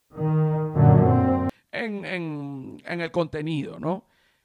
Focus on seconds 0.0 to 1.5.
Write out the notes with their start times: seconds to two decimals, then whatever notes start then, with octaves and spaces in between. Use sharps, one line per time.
0.14 D#3
0.75 F#2 A#2 D3 F#3
1.04 A#2 C4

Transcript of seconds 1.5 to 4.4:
en, en, en el contenido, ¿no?